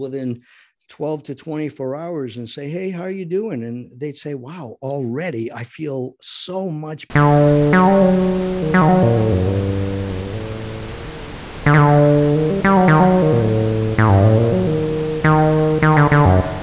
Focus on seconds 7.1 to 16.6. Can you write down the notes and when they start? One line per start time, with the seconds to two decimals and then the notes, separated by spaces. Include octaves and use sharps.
7.15 D3
7.73 F#3
7.87 G3
8.02 F#3
8.62 D#3
8.74 F#3
8.82 D#3
8.89 F#3
9.03 A#2
9.17 A2
9.32 F#2
9.47 G2
10.11 F#2
10.22 G2
10.33 A2
10.91 A#2
11.05 D#3
11.20 D3
11.34 C3
11.49 D3
11.58 D#3
11.66 D3
11.74 D#3
11.78 D3
12.35 D#3
12.50 G3
12.64 G3
12.77 F#3
12.88 D#3
13.00 F#3
13.22 D#3
13.33 A#2
13.42 A2
13.98 A2
14.09 G2
14.24 A2
14.38 A#2
14.52 F#3
14.67 D#3
15.24 D#3
15.82 D#3
15.97 D3
16.12 D3
16.25 F#2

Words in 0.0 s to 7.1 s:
within 12 to 24 hours and say, Hey, how are you doing? And they'd say, Wow, already I feel so much